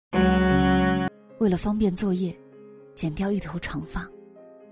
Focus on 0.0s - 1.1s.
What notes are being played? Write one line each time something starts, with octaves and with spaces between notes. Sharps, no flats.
C#2 F#3
C#3